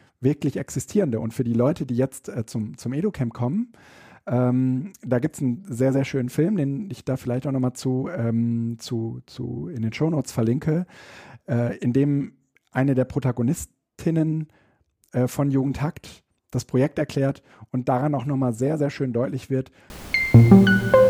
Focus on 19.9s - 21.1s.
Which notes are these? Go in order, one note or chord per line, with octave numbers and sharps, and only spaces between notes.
C7
A#2
G3
F#6
C5